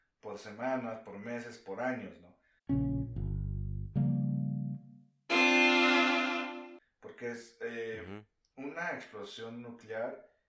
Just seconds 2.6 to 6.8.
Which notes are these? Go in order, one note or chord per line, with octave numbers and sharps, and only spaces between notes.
A#1 A#2 C#3 C#4
G1
C#3 F3 G3 A#3
C4 D4 F4